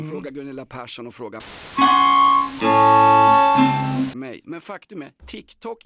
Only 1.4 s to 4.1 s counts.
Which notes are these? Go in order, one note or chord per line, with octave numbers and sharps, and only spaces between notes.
C#4 F#5 C6 C#6
A2 C#4 A5
C#2 C4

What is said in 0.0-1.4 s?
Mm. Fråga Gunilla Persson och fråga